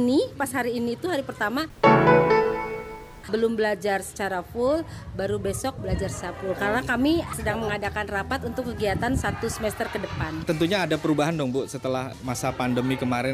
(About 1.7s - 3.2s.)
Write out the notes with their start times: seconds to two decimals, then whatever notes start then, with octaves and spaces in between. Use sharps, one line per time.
1.83 D2 C#3 E3 A4 C#5
2.07 B4
2.30 A4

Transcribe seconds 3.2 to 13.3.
belum belajar secara full, baru besok belajar secara full karena kami sedang mengadakan rapat untuk kegiatan satu semester ke depan. Tentunya ada perubahan dong Bu setelah masa pandemi kemarin